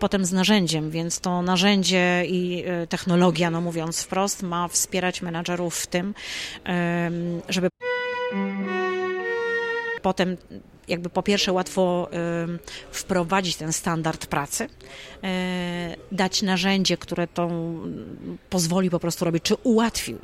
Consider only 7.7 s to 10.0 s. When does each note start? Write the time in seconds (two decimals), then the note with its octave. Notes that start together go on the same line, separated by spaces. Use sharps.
7.82 B4
8.30 G3
8.64 F#4
9.22 A#4